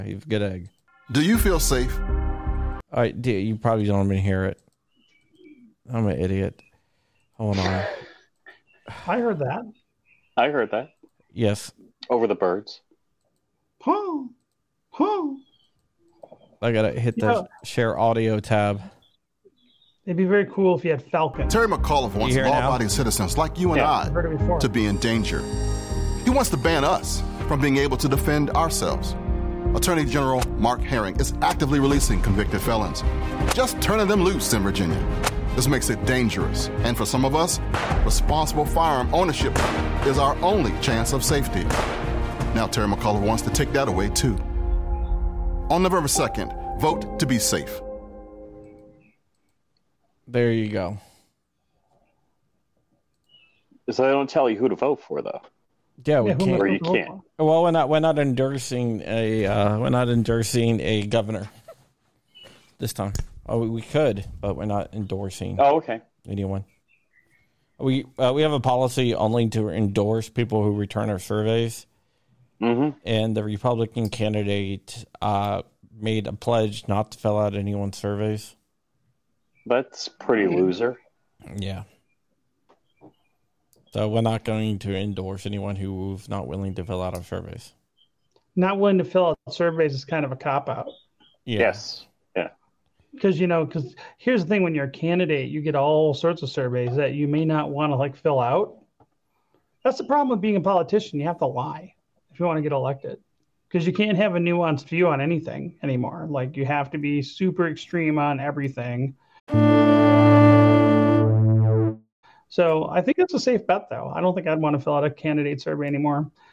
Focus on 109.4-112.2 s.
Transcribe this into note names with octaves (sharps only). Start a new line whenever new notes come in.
A2 D4